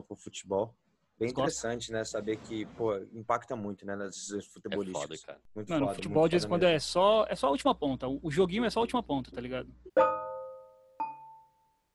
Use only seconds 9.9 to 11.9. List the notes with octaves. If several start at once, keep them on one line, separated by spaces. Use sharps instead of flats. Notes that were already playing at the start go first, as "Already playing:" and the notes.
C5 D#5 A5 D#6
A5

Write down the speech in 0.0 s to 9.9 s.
com o futebol. Bem interessante, né? Saber que, pô, impacta muito, né, nas decisões futebolísticas. É foda, cara. Muito Mano, foda, futebol, de vez em quando, é só, é só a última ponta. O joguinho é só a última ponta, tá ligado?